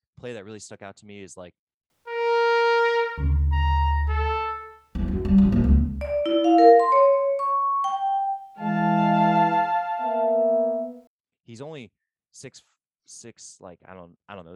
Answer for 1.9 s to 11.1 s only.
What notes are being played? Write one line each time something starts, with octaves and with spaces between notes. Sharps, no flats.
A#4
D2 C#3
A#5
A4
E2
F#2
G3
A1
A#3
C#2
D5
E4
F5
A#4
C6
C#5
C#6
G5
E3 G#3 F5 A5
A#3 B3 E5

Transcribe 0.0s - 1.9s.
play that really stuck out to me is like